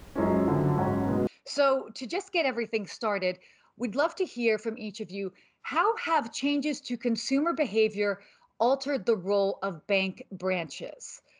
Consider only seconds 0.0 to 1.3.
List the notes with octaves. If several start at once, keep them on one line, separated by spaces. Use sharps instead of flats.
F#2 F3 G#3 C#4
F#2 D3 F3
G#2 F#3 C#4 F#4
B2 G#3 B3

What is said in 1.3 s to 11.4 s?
So, to just get everything started, we'd love to hear from each of you how have changes to consumer behavior altered the role of bank branches?